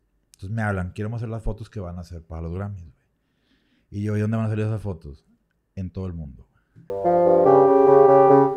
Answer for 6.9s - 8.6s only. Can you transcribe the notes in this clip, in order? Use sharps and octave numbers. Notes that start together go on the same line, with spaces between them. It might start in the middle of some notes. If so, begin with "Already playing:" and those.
Already playing: G2
F3
G2
C#3 G4
C#3
C#3
C#3
C#3